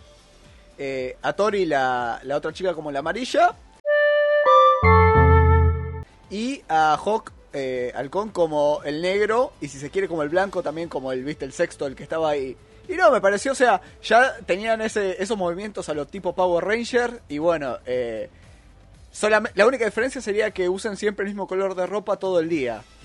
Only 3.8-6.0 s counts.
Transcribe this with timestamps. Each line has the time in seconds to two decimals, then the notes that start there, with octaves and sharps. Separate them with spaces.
3.86 D5
4.46 C5 B5 D6
4.83 F2 A4 C#6 C7
5.15 E2 C3